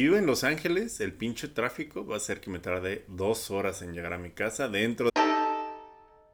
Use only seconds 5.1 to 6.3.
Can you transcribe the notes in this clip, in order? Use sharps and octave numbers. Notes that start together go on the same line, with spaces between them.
D#4 G4 A4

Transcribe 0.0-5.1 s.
vivo en Los Ángeles, el pinche tráfico va a hacer que me tarde dos horas en llegar a mi casa dentro